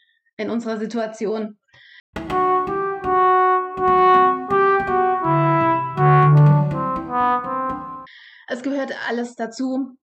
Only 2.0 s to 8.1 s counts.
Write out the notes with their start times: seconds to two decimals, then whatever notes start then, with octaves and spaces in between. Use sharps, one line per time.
2.16 E4
2.30 D4 F#4
2.67 E4 G4
3.03 D4 F#4
3.77 D4 F#4
3.87 C4
3.98 D4
4.14 C4
4.50 C4 G4
4.80 C4
4.87 B3 F#4
5.24 D3 E4
5.60 C3
5.97 D3 F#4
6.22 D3
6.34 E3 D4
6.46 F#3
6.71 C4 E4
6.96 E4
7.08 B3
7.20 D4
7.44 C4 D4
7.69 D4